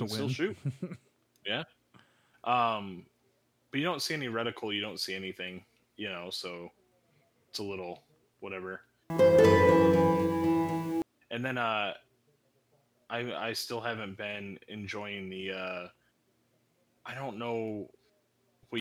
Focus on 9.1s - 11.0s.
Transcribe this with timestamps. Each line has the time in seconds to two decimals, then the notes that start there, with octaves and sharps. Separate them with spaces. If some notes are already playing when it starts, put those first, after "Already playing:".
Already playing: E3
9.18 F#2 C5
9.38 A4
9.44 F#2 B4
9.69 E3
9.93 E3
10.19 E3
10.44 E3
10.68 E3